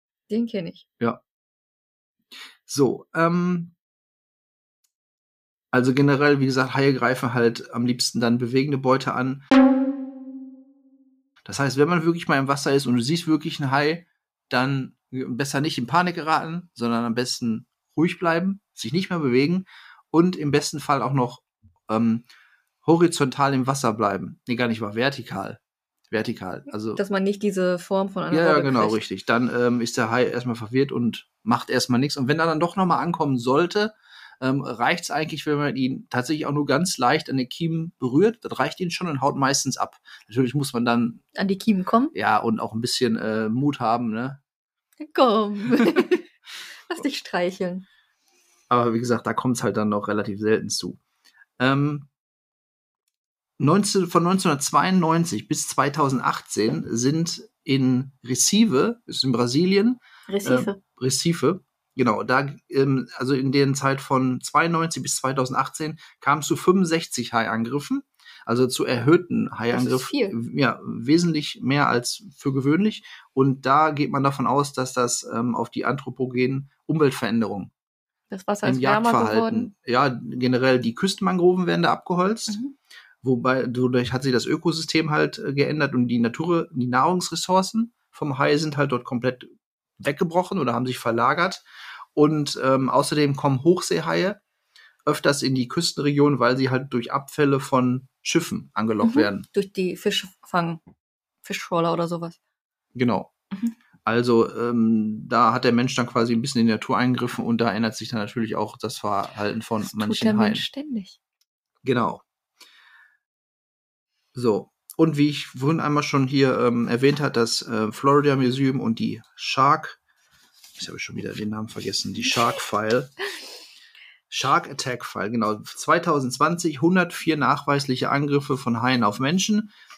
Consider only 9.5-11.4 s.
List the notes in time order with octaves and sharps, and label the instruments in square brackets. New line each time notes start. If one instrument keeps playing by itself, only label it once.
[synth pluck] C4 C#4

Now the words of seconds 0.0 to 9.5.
Den kenne ich. So, ähm, also generell, wie gesagt, Haie greifen halt am liebsten dann bewegende Beute an.